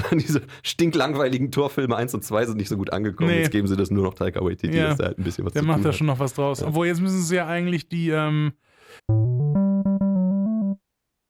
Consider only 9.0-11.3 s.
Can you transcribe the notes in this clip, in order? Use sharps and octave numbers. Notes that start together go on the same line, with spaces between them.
A2
B2
D3
G3
G3
G3
F#3
G3
A3
G3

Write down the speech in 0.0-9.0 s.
Diese stinklangweiligen Torfilme 1 und 2 sind nicht so gut angekommen. Nee. Jetzt geben sie das nur noch Taika Waititi, Ja. dass der halt ein bisschen was Der macht da schon noch was draus. Obwohl, jetzt müssen sie ja eigentlich die ähm,